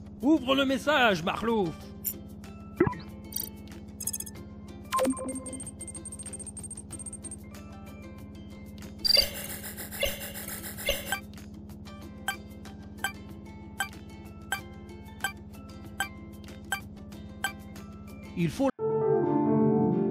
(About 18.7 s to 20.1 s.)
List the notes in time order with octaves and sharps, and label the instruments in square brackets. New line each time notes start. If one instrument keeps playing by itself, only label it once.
[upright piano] A4
A4
G4
F4
D4
A3
G3
D3
F3
G3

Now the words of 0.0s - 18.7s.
Ouvre le message, Marlouf. Il faut